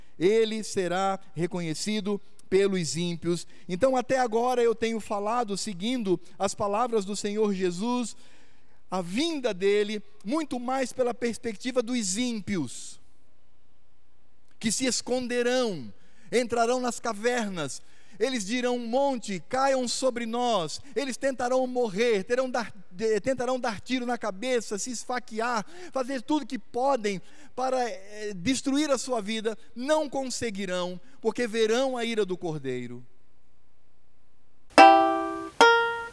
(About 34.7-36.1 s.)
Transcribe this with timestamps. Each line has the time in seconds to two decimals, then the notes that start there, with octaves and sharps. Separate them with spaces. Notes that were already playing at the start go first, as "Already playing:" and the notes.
34.78 E4 G4
35.61 A#4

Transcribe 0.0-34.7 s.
Ele será reconhecido pelos ímpios. Então, até agora eu tenho falado, seguindo as palavras do Senhor Jesus, a vinda dele, muito mais pela perspectiva dos ímpios, que se esconderão, entrarão nas cavernas, eles dirão: monte, caiam sobre nós. Eles tentarão morrer, terão dar, tentarão dar tiro na cabeça, se esfaquear, fazer tudo que podem para é, destruir a sua vida. Não conseguirão, porque verão a ira do cordeiro.